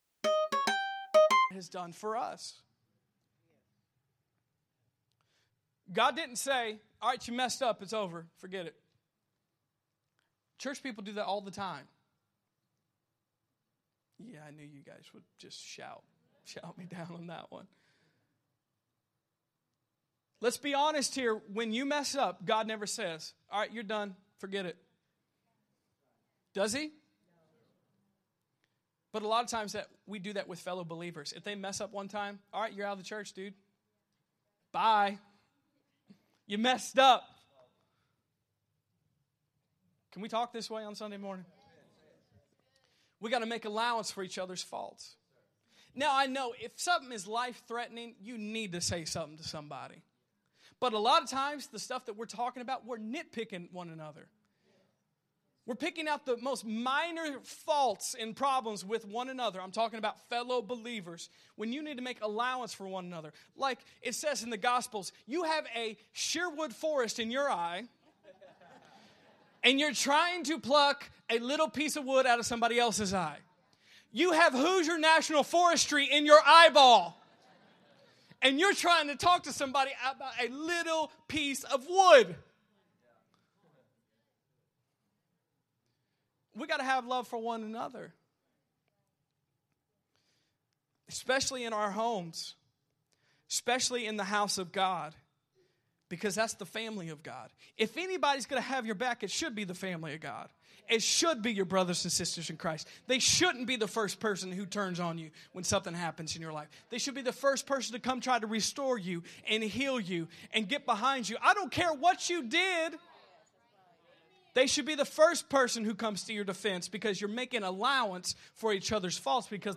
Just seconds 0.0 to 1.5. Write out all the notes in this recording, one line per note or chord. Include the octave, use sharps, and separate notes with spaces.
D#5
C#5
G5
D#5
C6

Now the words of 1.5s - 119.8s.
has done for us. God didn't say, All right, you messed up, it's over, forget it. Church people do that all the time. Yeah, I knew you guys would just shout, shout me down on that one. Let's be honest here. When you mess up, God never says, All right, you're done, forget it. Does He? But a lot of times that we do that with fellow believers. If they mess up one time, all right, you're out of the church, dude. Bye. You messed up. Can we talk this way on Sunday morning? We got to make allowance for each other's faults. Now, I know if something is life threatening, you need to say something to somebody. But a lot of times, the stuff that we're talking about, we're nitpicking one another. We're picking out the most minor faults and problems with one another. I'm talking about fellow believers. When you need to make allowance for one another. Like it says in the Gospels, you have a Sherwood forest in your eye, and you're trying to pluck a little piece of wood out of somebody else's eye. You have Hoosier National Forestry in your eyeball, and you're trying to talk to somebody about a little piece of wood. we got to have love for one another, especially in our homes, especially in the house of God, because that's the family of God. If anybody's going to have your back, it should be the family of God. It should be your brothers and sisters in Christ. They shouldn't be the first person who turns on you when something happens in your life. They should be the first person to come try to restore you and heal you and get behind you. I don't care what you did. They should be the first person who comes to your defense because you're making allowance for each other's faults because